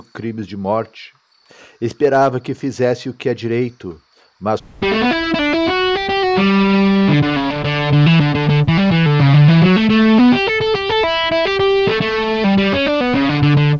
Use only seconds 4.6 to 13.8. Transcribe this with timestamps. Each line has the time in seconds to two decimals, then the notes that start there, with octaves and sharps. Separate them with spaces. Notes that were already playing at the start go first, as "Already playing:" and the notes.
4.83 G3
4.92 A3
5.01 B3
5.11 E4
5.34 E4
5.39 D4
5.53 E4
5.67 F#4
5.95 G4
6.09 G4
6.24 F#4
6.37 G3
7.08 D3
7.22 D3
7.36 C#3
7.50 D3
7.64 D3
7.93 D3
8.06 E3
8.20 D3
8.35 D3
8.49 D3
8.68 E3
8.77 G3
8.91 E3
9.06 D3
9.20 C#3
9.33 D3
9.48 E3
9.62 F#3
9.77 A3
9.90 A3
10.19 B3
10.32 G4
10.47 A4
10.61 A4
10.75 G4
10.89 A4
11.03 E4
11.32 E4
11.45 G4
11.60 G4
11.88 A3
12.01 A3
12.44 G3
12.58 G3
12.73 C#4
12.86 D4
13.00 B3
13.14 C#3
13.29 D3
13.43 D3
13.57 D3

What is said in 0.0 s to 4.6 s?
crimes de morte. Esperava que fizesse o que é direito, mas